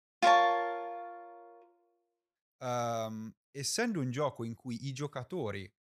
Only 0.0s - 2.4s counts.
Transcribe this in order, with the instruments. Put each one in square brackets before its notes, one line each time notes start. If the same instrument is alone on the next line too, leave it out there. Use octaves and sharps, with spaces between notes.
[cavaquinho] F4 A#4 C#5 A5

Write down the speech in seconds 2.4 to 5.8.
um, essendo un gioco in cui i giocatori